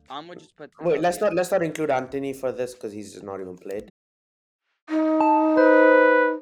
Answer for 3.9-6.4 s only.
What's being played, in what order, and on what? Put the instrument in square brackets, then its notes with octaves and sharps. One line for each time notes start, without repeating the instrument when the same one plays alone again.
[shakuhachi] D#4
[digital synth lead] A5
[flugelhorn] B4 [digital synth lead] C5